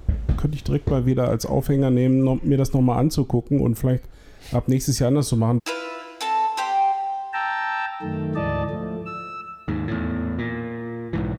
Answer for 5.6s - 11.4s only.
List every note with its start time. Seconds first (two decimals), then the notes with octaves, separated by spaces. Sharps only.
5.66 E4 F4 B4
6.21 C4 A4 A5
6.57 G4 C5 G5
7.33 G5 A5 A#5 E6
8.02 F#2 D#3 A3
8.35 D2 G#2 E3 D5 D#5 A5
8.70 F3 A3
9.05 E6
9.68 D#2 G#2
9.88 E2 A2
10.39 A#2
11.13 B1 G#2 E3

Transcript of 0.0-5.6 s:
könnte ich direkt mal wieder als Aufhänger nehmen, noch, mir das nochmal anzugucken und vielleicht ab nächstes Jahr anders zu machen.